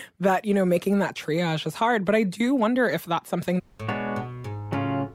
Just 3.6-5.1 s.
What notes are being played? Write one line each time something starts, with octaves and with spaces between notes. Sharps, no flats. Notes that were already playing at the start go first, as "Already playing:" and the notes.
A2
B2 G#3 B3 D4 F#4 C#5
B2
G#2
A2 C#3 F#3 C#4 F4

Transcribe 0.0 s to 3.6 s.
that you know making that triage is hard but i do wonder if that's something